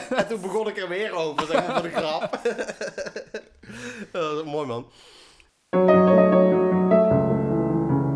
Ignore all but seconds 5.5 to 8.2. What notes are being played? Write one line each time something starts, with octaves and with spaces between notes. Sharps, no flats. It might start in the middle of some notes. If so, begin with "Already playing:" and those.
F#3 C#5
D#5
F#3
A3 C#5
D#5
F#3 C#5
F#3
F#3
A3 E5
C#2
A3
E3
E3
C#3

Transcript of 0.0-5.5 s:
en toen begon ik er weer over, zeg maar, voor de grap. Mooi, man.